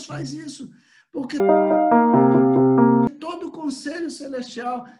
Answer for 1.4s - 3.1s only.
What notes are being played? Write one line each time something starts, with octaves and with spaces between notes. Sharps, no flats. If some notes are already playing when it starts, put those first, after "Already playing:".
Already playing: G3 F5
D#4
D#4
A#3
C3
C3
C3
A#3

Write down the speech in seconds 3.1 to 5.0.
todo o conselho celestial,